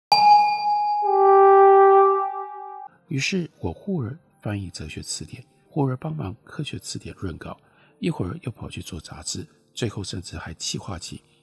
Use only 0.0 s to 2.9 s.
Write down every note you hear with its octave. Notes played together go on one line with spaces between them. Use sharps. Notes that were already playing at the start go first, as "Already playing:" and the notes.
G#5
G4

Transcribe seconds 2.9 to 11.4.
于是我忽而翻译哲学词典，忽而帮忙科学词典润稿，一会儿又跑去做杂志，最后甚至还企划起